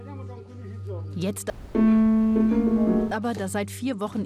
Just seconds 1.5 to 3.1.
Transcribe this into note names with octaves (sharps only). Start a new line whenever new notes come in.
A3
A3
A#3
A3
G#3
F#3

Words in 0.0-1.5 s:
Jetzt